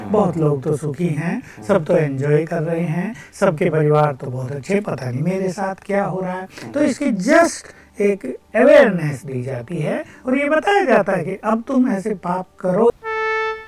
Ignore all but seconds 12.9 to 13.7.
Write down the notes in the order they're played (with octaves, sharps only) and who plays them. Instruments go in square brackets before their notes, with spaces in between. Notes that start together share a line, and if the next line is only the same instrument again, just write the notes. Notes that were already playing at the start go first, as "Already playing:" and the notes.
[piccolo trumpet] A4